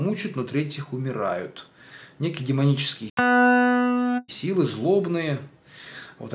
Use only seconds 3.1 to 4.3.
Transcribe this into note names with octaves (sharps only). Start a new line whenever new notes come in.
B3